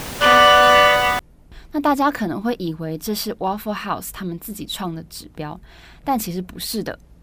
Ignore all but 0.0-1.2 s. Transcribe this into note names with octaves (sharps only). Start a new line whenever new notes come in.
B3 D5 F#6